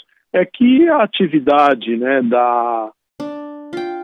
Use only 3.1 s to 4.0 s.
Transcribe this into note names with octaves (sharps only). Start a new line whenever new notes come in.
D4
F4 G5